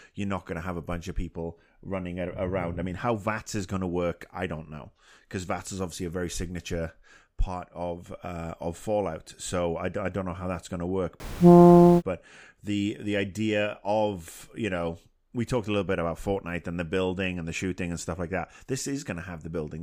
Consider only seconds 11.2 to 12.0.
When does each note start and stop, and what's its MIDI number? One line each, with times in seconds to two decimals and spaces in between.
11.41 11.98 53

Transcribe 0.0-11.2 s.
You're not going to have a bunch of people running around. I mean, how VATS is going to work, I don't know. Because VATS is obviously a very signature part of, uh, of Fallout. So I, I don't know how that's going to work.